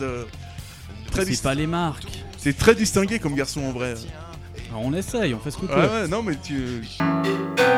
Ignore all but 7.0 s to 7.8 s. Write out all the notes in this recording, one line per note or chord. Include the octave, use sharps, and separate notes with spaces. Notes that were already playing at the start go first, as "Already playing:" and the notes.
Already playing: F#2 E3 A3
G4
B2 F#3 C4 G4 B4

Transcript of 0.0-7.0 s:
euh, très C'est pas les marques. C'est très distingué comme garçon en vrai. Alors, on essaye, on fait ce qu'on Ouais, peut. ouais, non mais tu